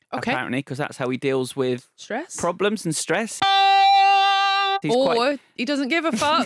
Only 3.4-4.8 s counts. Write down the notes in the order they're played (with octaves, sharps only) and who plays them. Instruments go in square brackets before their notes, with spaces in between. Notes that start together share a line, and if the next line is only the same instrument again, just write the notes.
[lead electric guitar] G4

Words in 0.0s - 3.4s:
Okay. Apparently, because that's how he deals with Stress? problems and stress.